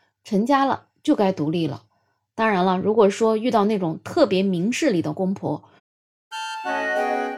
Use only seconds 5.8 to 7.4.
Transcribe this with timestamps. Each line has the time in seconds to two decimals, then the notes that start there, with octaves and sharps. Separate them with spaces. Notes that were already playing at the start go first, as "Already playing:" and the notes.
6.32 A5 F6 G6
6.65 A2 C#4 F#4 D#5 F#5
6.96 B3 C#4 G#4 G5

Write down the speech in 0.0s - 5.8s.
成家了就该独立了。当然了，如果说遇到那种特别明事理的公婆